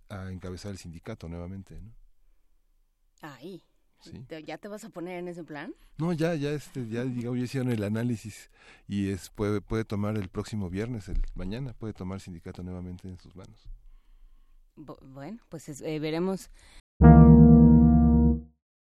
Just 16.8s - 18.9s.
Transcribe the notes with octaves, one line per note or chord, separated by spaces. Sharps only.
C#2 D#3 E3 A#3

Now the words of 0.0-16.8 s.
a encabezar el sindicato nuevamente. ¿no? Ahí. Sí. ¿Ya te vas a poner en ese plan? No, ya, ya, este, ya digamos, ya hicieron el análisis y es puede puede tomar el próximo viernes, el mañana puede tomar el sindicato nuevamente en sus manos. Bueno, pues es, eh, veremos.